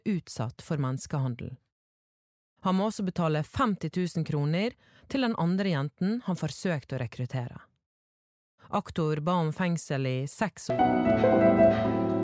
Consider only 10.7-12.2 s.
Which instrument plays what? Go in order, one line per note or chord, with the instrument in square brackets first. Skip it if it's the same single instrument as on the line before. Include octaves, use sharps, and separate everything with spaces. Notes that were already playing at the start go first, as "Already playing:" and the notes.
Already playing: [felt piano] B2 [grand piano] E5
[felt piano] F#3 B3 D#4 [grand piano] F#5
[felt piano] A2 [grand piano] E5
[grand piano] C5
[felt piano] G3 B3 E4
[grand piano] E5
[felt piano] A2 [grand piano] E5
[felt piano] F#3 C4 E4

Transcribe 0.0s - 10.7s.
utsatt for menneskehandel. Han må også betale 50 000 kroner til den andre jenten han forsøkte å rekruttere. Aktor ba om fengsel i seks